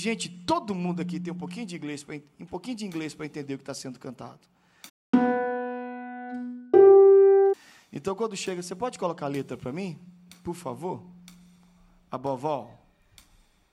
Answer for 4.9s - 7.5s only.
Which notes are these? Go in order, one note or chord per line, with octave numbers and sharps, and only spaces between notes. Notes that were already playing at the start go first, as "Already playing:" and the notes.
B3
G4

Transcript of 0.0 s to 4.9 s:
Gente, todo mundo aqui tem um pouquinho de inglês, um pouquinho de inglês para entender o que está sendo cantado.